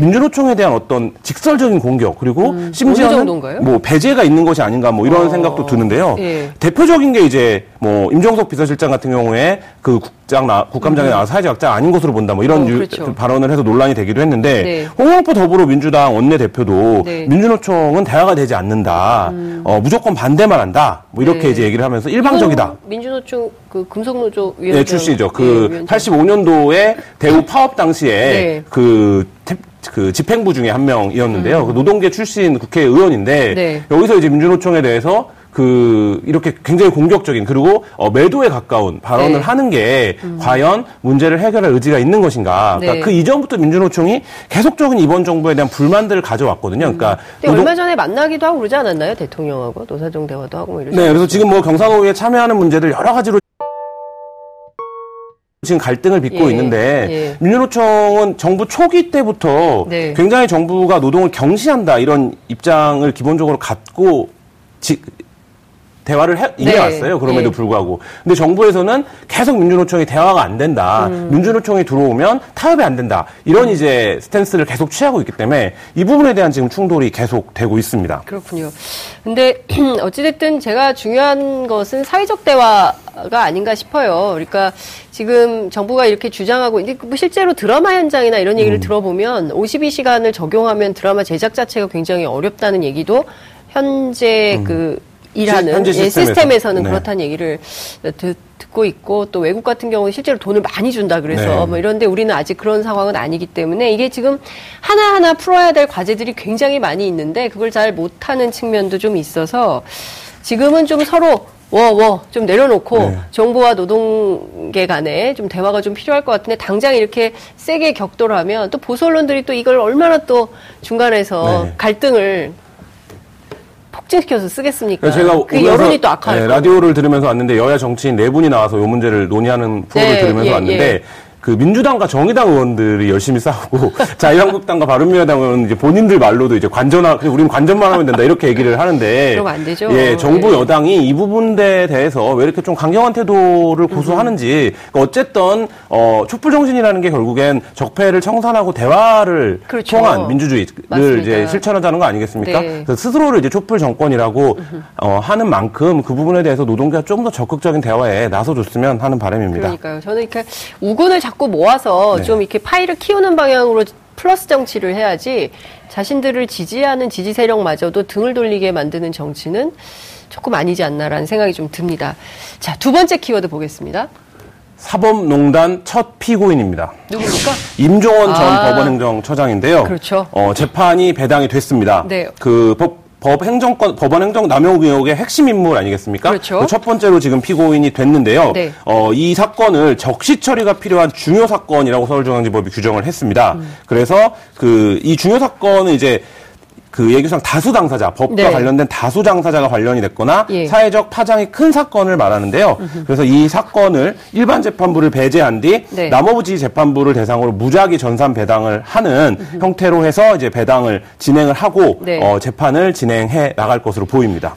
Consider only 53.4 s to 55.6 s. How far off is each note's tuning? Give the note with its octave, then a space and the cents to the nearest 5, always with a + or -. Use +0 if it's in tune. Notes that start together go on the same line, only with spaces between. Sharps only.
B4 +0 D5 +0 A5 +0
A#4 -20 C#6 +0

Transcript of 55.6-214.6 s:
지금 갈등을 빚고 예, 있는데 예. 민주노총은 정부 초기 때부터 네. 굉장히 정부가 노동을 경시한다 이런 입장을 기본적으로 갖고 지- 대화를 해, 이해왔어요. 그럼에도 네. 불구하고. 근데 정부에서는 계속 민주노총이 대화가 안 된다. 음. 민주노총이 들어오면 타협이 안 된다. 이런 이제 스탠스를 계속 취하고 있기 때문에 이 부분에 대한 지금 충돌이 계속 되고 있습니다. 그렇군요. 근데 어찌됐든 제가 중요한 것은 사회적 대화가 아닌가 싶어요. 그러니까 지금 정부가 이렇게 주장하고 있는데 뭐 실제로 드라마 현장이나 이런 음. 얘기를 들어보면 52시간을 적용하면 드라마 제작 자체가 굉장히 어렵다는 얘기도 현재 그 현재 예, 시스템에서. 시스템에서 는 네. 그렇다는 얘기를 듣, 듣고 있고 또 외국 같은 경우는 실제로 돈을 많이 준다 그래서 네. 뭐 이런데 우리는 아직 그런 상황은 아니기 때문에 이게 지금 하나하나 풀어야 될 과제들이 굉장히 많이 있는데 그걸 잘 못하는 측면도 좀 있어서 지금은 좀 서로 워워 좀 내려놓고 네. 정부와 노동계 간에 좀 대화가 좀 필요할 것 같은데 당장 이렇게 세게 격돌하면 또 보수 언론들이 또 이걸 얼마나 또 중간에서 네. 갈등을 폭증시켜서 쓰겠습니까? 제가 그 여론이 또 악화할 네. 라디오를 들으면서 왔는데 여야 정치인 네 분이 나와서 이 문제를 논의하는 프로를 네, 들으면서 예, 왔는데 예. 그 민주당과 정의당 의원들이 열심히 싸우고 자유한국당과 바른미래당 의원은 이제 본인들 말로도 이제 관전하 그냥 우리는 관전만 하면 된다 이렇게 얘기를 하는데 그러면 안 되죠. 예, 정부 예. 여당이 이 부분에 대해서 왜 이렇게 좀 강경한 태도를 고수하는지 그러니까 어쨌든 어 촛불 정신이라는 게 결국엔 적폐를 청산하고 대화를 그렇죠. 통한 민주주의를 맞습니다. 이제 실천하자는 거 아니겠습니까? 네. 그래서 스스로를 이제 촛불 정권이라고 어, 하는 만큼 그 부분에 대해서 노동계가 좀 더 적극적인 대화에 나서줬으면 하는 바람입니다. 그러니까요. 저는 이렇게 우군을 자꾸 모아서 네. 좀 이렇게 파이를 키우는 방향으로 플러스 정치를 해야지 자신들을 지지하는 지지 세력마저도 등을 돌리게 만드는 정치는 조금 아니지 않나라는 생각이 좀 듭니다. 자, 두 번째 키워드 보겠습니다. 사법농단 첫 피고인입니다. 누굽니까? 임종원 전 아. 법원행정처장인데요. 그렇죠. 어, 재판이 배당이 됐습니다. 네. 그 법, 법 행정권, 법원 행정 남용 의혹의 핵심 인물 아니겠습니까? 그렇죠. 그 첫 번째로 지금 피고인이 됐는데요. 네. 어, 이 사건을 적시 처리가 필요한 중요 사건이라고 서울중앙지법이 규정을 했습니다. 음. 그래서 그 이 중요 사건은 이제 그 예규상 다수 당사자, 법과 네. 관련된 다수 당사자가 관련이 됐거나 예. 사회적 파장이 큰 사건을 말하는데요. 그래서 이 사건을 일반 재판부를 배제한 뒤 네. 남아부지 재판부를 대상으로 무작위 전산 배당을 하는 형태로 해서 이제 배당을 진행을 하고 네. 어, 재판을 진행해 나갈 것으로 보입니다.